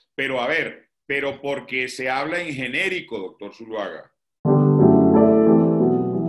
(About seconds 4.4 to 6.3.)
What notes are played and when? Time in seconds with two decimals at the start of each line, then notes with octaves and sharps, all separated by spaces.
4.45 D3 G3 B3 D4 G4
4.78 F#2 F#3 A3 E4 G4
5.12 A3 E4 A4 D5
5.46 E3 A3 C4 G4
5.79 B2 F#3 B3
6.13 E3 G3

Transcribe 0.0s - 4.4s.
Pero a ver, pero porque se habla en genérico, doctor Zuluaga.